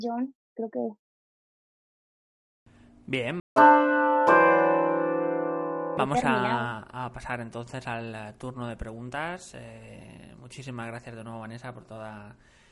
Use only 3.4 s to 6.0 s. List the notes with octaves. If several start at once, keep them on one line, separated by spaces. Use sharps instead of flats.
D4 C5 E5
E3 F#3 C5 D5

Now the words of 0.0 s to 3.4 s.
John. Creo que. Bien,